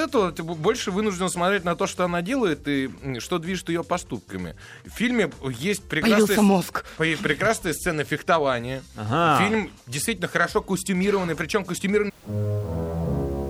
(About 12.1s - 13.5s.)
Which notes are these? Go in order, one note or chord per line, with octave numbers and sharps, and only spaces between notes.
G#2
E2
C#2